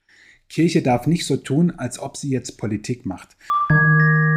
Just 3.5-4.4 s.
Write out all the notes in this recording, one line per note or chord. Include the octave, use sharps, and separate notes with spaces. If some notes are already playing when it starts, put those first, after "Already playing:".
Already playing: D6
D#3 G#6
A#6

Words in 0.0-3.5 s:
Kirche darf nicht so tun, als ob sie jetzt Politik macht.